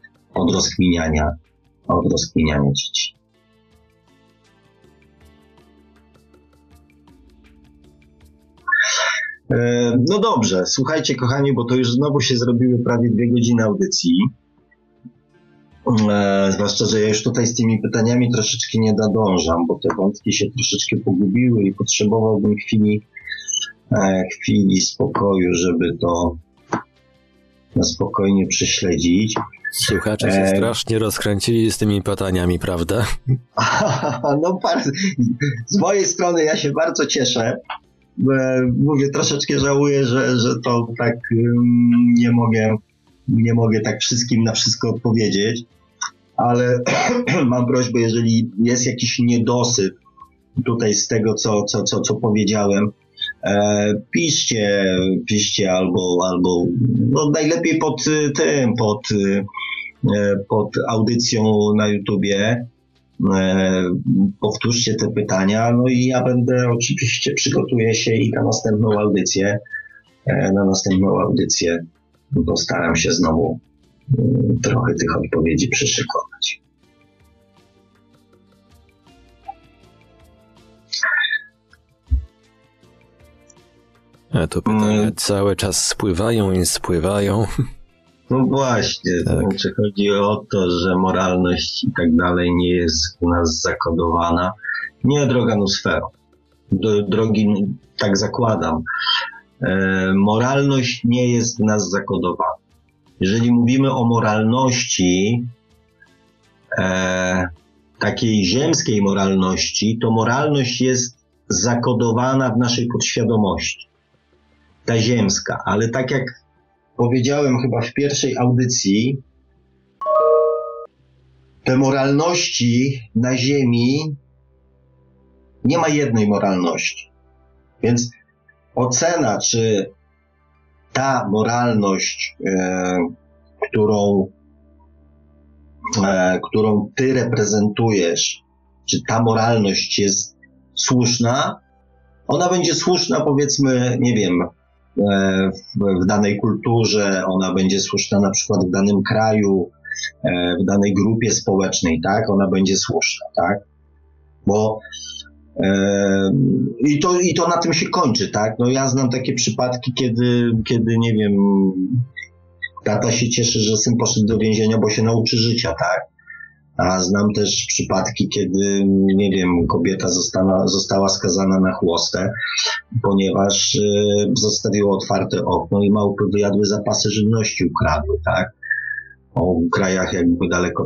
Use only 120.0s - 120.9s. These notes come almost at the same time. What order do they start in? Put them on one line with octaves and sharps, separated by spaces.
C#6 D#5 D5 D#6 A#4